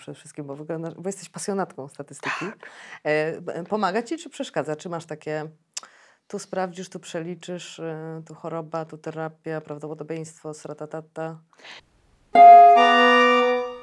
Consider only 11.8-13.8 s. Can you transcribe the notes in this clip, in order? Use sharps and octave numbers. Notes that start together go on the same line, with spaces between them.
G#4 F5
B3 A#5 D6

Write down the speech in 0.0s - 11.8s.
przede wszystkim, bo, wyglądasz, bo jesteś pasjonatką statystyki. E, b- pomaga ci czy przeszkadza? Czy masz takie, tu sprawdzisz, tu przeliczysz, e, tu choroba, tu terapia, prawdopodobieństwo, sratatata?